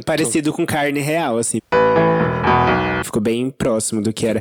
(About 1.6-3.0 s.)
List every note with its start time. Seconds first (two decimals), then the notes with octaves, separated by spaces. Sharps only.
1.72 A1 B4
1.96 A2 E3
2.20 E1
2.44 E2 B2
2.67 B1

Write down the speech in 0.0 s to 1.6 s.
parecido com carne real, assim.